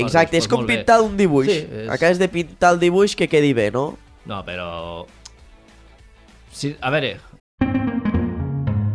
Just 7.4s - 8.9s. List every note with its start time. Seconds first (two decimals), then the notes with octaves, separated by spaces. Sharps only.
7.61 G#2 C4
7.74 C4
7.87 A#3
8.05 G#3
8.14 F2 A#3
8.40 C#3
8.67 G#2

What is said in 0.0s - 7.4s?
Exacte, doncs, és com molt bé. pintar un dibuix. Sí, és- Acabes de pintar el dibuix que quedi bé, no? No, però... Sí, a veure,